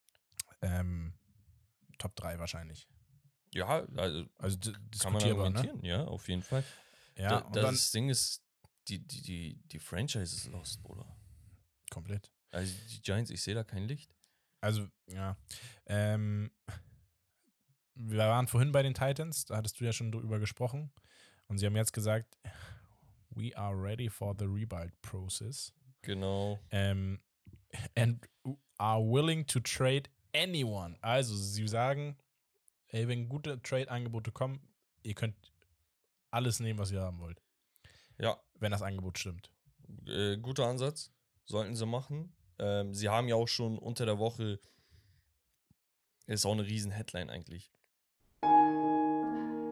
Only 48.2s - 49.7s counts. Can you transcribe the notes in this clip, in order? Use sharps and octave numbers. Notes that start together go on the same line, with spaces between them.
D#3 G#5
D#3
A#3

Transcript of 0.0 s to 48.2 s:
Ähm, Top 3 wahrscheinlich. Ja, also Also kann man ne? argumentieren, ja, auf jeden Fall. Ja, da, das Ding ist, die, die, die, die Franchise ist lost, Bruder. komplett. Also die Giants, ich sehe da kein Licht. Also, ja. Ähm, wir waren vorhin bei den Titans, da hattest du ja schon drüber gesprochen. Und sie haben jetzt gesagt, we are ready for the rebuild process. Genau. Ähm, and are willing to trade anyone. Also, sie sagen, ey, wenn gute Trade-Angebote kommen, ihr könnt alles nehmen, was ihr haben wollt, Ja, wenn das Angebot stimmt. äh, guter Ansatz. Sollten sie machen. Ähm, sie haben ja auch schon unter der Woche, ist auch eine riesen Headline eigentlich,